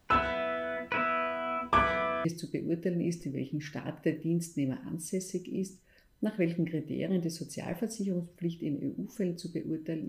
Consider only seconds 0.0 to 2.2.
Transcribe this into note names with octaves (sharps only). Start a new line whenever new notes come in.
B3 E4 B4 E6
B3 E4 B4
B3 E4 B4 D6